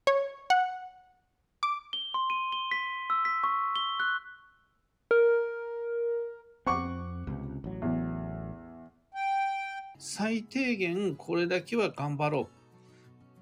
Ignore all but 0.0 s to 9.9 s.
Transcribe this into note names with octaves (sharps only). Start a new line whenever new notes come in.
C#5
F#5
D6
G7
C6
D#7
G7
B6
E6
B6
C#6
G7
F#6
A#4
F2 C4 F#5 C#6 D6
C#2 C3
A1 F#3
E2
G5